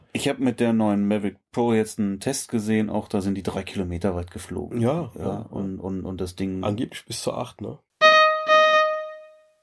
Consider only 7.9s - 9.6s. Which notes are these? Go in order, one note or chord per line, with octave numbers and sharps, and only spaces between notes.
D#5
D#5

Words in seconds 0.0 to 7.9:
Ich habe mit der neuen Mavic Pro jetzt einen Test gesehen, auch da sind die drei Kilometer weit geflogen. Ja, ja, ja. und, und, und das Ding, Angeblich bis zu acht, ne?